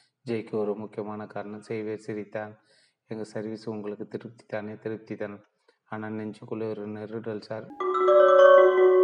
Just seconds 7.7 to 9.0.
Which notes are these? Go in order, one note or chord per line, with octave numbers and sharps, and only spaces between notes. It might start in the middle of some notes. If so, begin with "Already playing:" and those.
Already playing: D4
F#4 D6
E6
F#4
D5 D6
C#5
D6
C#5 C#6
F#4
F#4